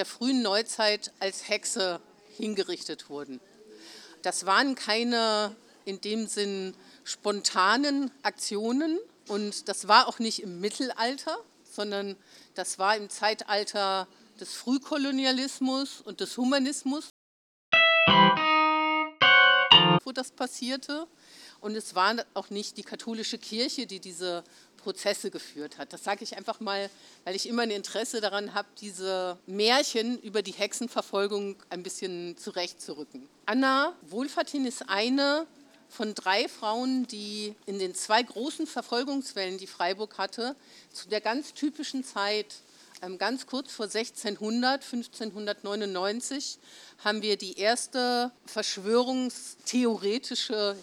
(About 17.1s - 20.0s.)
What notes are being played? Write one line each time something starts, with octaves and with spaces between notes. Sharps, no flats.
E5
E3 G3 C5 B5
D#4
C5 C#5 F#5
D#3 F3 A4 A#5